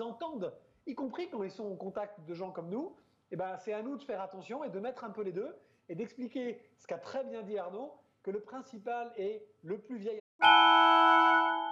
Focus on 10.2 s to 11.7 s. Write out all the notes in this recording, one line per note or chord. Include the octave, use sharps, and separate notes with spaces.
E4 F#5 G#5 A5 G7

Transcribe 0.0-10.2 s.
entendent, y compris quand ils sont en contact de gens comme nous. Eh ben, c'est à nous de faire attention et de mettre un peu les deux et d'expliquer ce qu'a très bien dit Arnaud, que le principal est le plus vieil